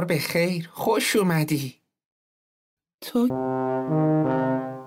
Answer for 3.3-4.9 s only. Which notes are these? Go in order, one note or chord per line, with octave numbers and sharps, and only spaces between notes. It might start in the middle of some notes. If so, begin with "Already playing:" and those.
Already playing: C3
D#3
C3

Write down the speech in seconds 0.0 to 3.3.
به خیر. خوش اومدی. تو